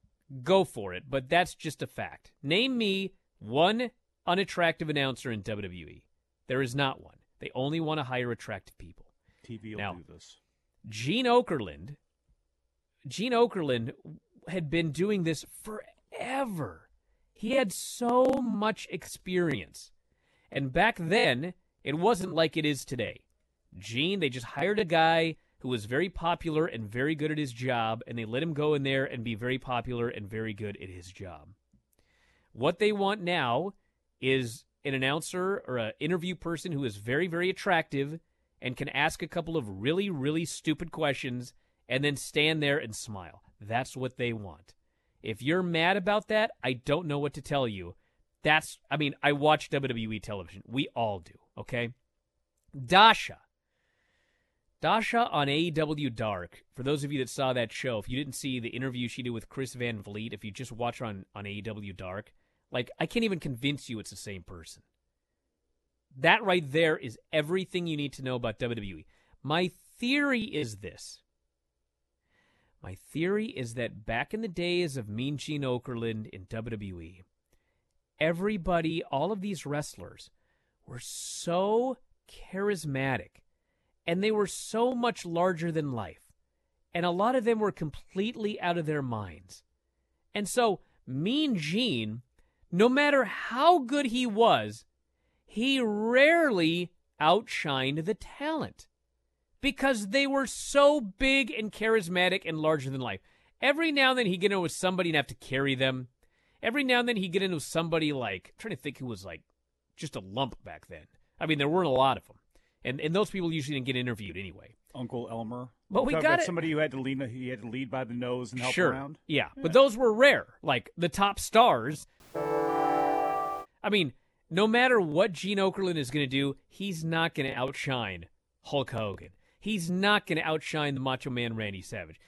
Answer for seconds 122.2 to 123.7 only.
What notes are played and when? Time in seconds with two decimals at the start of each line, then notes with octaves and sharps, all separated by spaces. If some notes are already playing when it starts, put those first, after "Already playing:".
122.35 D3 E3 A4
122.67 G4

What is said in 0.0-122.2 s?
go for it. But that's just a fact. Name me one unattractive announcer in WWE. There is not one. They only want to hire attractive people. TV will now, do this. Gene Okerlund, Gene Okerlund had been doing this forever. He had so much experience. And back then, it wasn't like it is today. Gene, they just hired a guy who was very popular and very good at his job, and they let him go in there and be very popular and very good at his job. What they want now is an announcer or an interview person who is very, very attractive and can ask a couple of really, really stupid questions and then stand there and smile. That's what they want. If you're mad about that, I don't know what to tell you. That's, I mean, I watch WWE television. We all do, okay? Dasha. Dasha on AEW Dark. For those of you that saw that show, if you didn't see the interview she did with Chris Van Vliet, if you just watch her on, on AEW Dark, like, I can't even convince you it's the same person. That right there is everything you need to know about WWE. My theory is this my theory is that back in the days of Mean Gene Okerlund in WWE, everybody, all of these wrestlers, were so charismatic and they were so much larger than life. And a lot of them were completely out of their minds. And so, Mean Gene, no matter how good he was, he rarely outshined the talent because they were so big and charismatic and larger than life. Every now and then he'd get in with somebody and have to carry them. Every now and then he'd get into somebody like, I'm trying to think who was like just a lump back then. I mean, there weren't a lot of them. And, and those people usually didn't get interviewed anyway. Uncle Elmer. But we got somebody who had to lead. He had to lead by the nose and help sure. around. Yeah. yeah, but those were rare. Like the top stars.